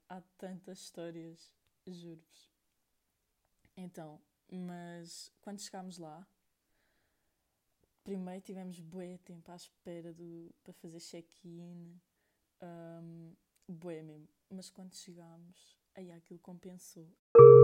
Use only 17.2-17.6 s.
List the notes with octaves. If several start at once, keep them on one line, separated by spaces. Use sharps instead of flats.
A#4
C3 G#4